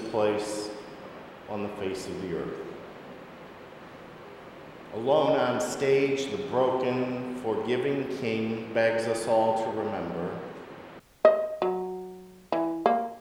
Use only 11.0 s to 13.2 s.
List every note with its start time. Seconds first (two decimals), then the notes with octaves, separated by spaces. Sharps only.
11.25 D#5
11.62 F#3
12.52 E3
12.86 A#3